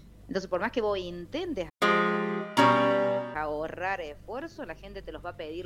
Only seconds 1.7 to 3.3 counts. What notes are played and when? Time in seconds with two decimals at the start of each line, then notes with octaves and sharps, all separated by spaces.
1.82 F3 G#3 G4
2.57 B2 G3 C#4 A#5